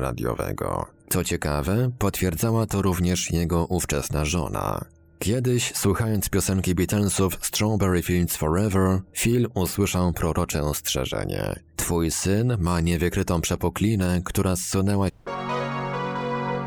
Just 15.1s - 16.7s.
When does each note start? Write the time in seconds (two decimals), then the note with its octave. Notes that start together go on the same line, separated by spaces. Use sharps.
15.26 C#3 F#3 A#3 C#5
15.38 C#5
15.49 B4 D#5
15.60 C#5
15.71 C#5
15.93 B4
16.15 B4